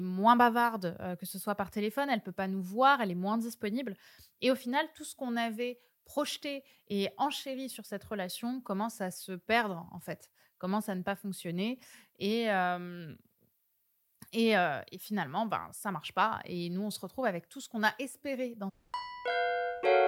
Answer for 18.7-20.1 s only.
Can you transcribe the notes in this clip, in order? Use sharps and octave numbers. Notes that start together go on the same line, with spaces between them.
B5
B4 F5 G6
F#4 A4 A#4 C#5 F5 F#5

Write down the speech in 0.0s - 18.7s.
moins bavarde, que ce soit par téléphone, elle peut pas nous voir, elle est moins disponible. Et au final, tout ce qu'on avait projeté et enchéri sur cette relation commence à se perdre en fait, commence à ne pas fonctionner. Et, euh, et, finalement, ben, ça marche pas. Et nous, on se retrouve avec tout ce qu'on a espéré dans